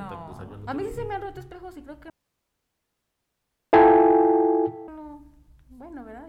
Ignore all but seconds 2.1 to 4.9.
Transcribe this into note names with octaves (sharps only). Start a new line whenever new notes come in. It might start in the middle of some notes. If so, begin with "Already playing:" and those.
E4 F4 A4 G5 G#5